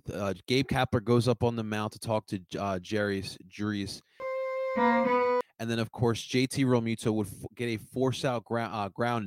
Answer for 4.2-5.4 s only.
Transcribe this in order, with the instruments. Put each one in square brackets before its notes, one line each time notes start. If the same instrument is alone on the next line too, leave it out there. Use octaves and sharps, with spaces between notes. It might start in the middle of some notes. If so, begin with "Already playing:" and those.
Already playing: [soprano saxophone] C5
[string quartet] A#3 [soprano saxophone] B4
[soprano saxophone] C5
[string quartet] B3 [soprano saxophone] B4
[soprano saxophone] B4